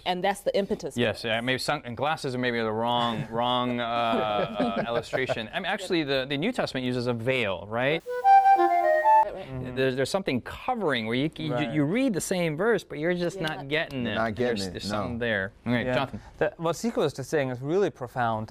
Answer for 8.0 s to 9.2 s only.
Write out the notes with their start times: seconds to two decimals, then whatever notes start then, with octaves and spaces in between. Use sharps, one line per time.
8.06 B4
8.24 G5
8.44 G5
8.57 F4
8.69 F5
8.83 D#5
9.04 A5